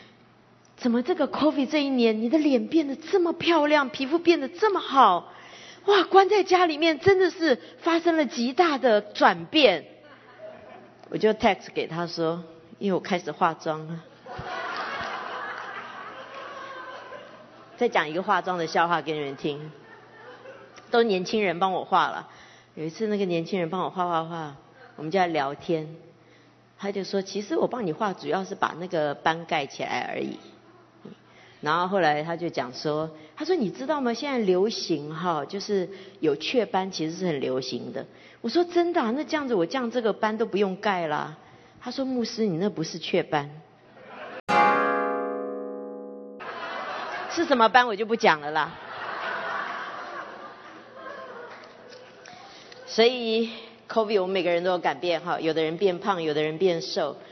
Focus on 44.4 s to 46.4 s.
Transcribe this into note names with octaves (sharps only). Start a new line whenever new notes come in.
G#3 B3 C#4 F4 G4 G#4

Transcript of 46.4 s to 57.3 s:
是什么斑我就不讲了啦。”所以，COVID 我们每个人都有改变哈，有的人变胖，有的人变瘦，